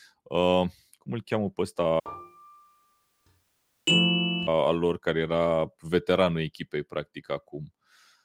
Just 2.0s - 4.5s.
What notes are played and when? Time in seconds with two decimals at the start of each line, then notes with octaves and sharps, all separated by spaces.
2.06 D6
3.87 E3 F3 A3 E7 F#7